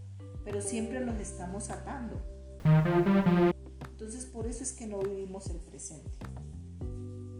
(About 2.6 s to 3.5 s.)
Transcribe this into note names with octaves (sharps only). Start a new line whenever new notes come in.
D#3
F3
G3
F3